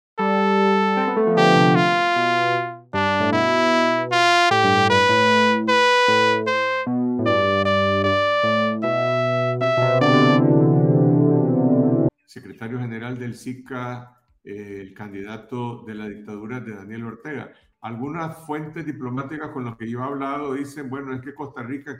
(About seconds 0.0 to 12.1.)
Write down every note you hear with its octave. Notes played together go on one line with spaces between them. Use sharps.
G3 A4
C4
B3
A3
F3
D3 G4
C3
F4
B2
G2 D4
G2
A2
B2 E4
F4
A2 G4
G2
A2
G2 B4
A2
B4
A2
C5
B2
A2
G2 D5
D5
G2 D5
A2
B2 E5
C3 E5
B2
C3
D3 D5
D3
E3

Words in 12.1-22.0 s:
secretario general del SICA, eh, el candidato de la dictadura de Daniel Ortega. Algunas fuentes diplomáticas con las que yo he hablado dicen, bueno, es que Costa Rica